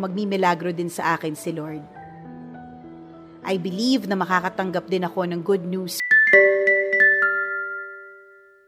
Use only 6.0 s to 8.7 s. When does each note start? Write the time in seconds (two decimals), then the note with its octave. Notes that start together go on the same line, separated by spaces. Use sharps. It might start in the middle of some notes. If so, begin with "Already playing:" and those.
Already playing: B6
6.11 A6
6.27 C7
6.33 G4 D5 B6
6.67 B6
6.93 B6
7.00 A6
7.22 F6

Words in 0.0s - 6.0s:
magmimilagro din sa akin si Lord. I believe na makakatanggap din ako ng good news